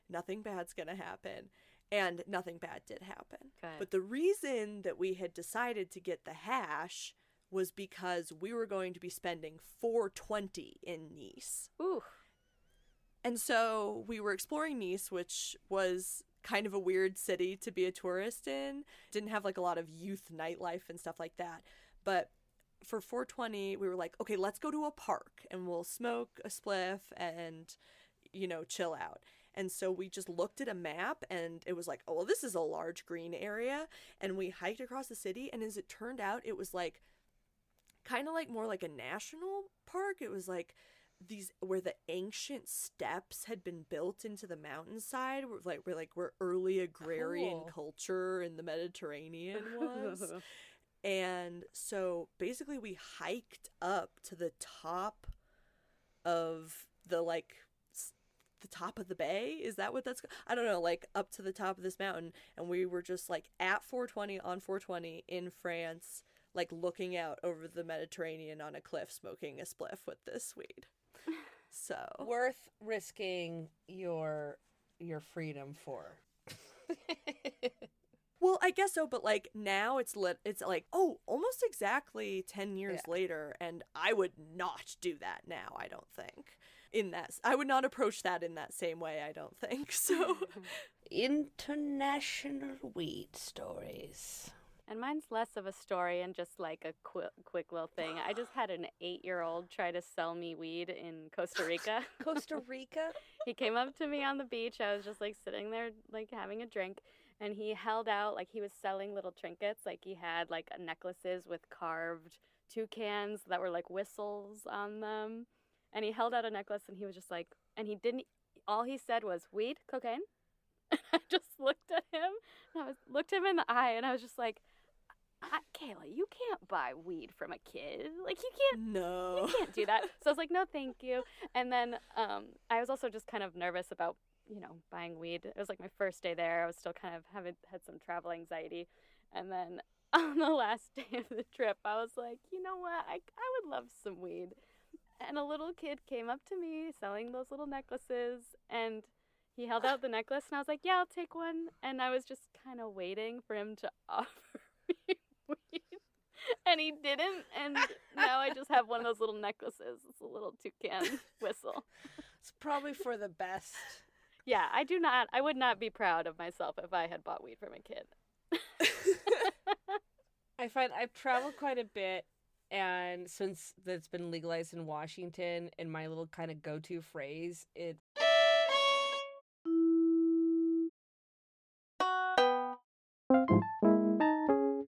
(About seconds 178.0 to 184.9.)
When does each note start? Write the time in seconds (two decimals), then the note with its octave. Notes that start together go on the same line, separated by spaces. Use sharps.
178.17 D5 E5
178.68 C#5 C#6
179.65 E4
182.00 F#4
182.38 B3 G5
183.30 C4 F5
183.48 G#2 F3 G3 E4 C6
183.62 A5
183.83 G#3 A#3 E4
184.20 D#4 A5 A#5 A6
184.49 C#4 G#4